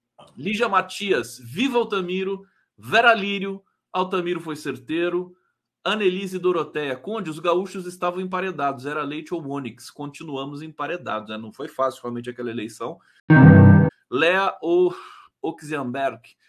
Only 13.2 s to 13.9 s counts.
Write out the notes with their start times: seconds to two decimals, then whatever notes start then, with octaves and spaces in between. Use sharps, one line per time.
13.30 D#3
13.36 C3
13.42 G2